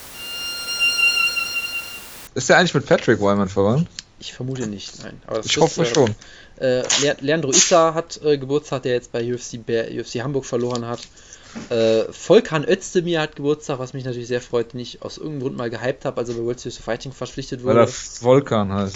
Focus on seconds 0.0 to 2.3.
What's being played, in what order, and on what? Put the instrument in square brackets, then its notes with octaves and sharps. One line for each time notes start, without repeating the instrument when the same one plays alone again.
[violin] F6 F7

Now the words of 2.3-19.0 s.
Ist der eigentlich mit Patrick Wyman verwandt? Ich vermute nicht, nein. ich ist, hoffe äh, schon. Äh, Leandro Issa hat äh, Geburtstag, der jetzt bei UFC, UFC Hamburg verloren hat. Äh, Volkan Özdemir hat Geburtstag, was mich natürlich sehr freut, den ich aus irgendeinem Grund mal gehypt habe, also bei World Series of Fighting verpflichtet wurde. Weil er Volkan heißt.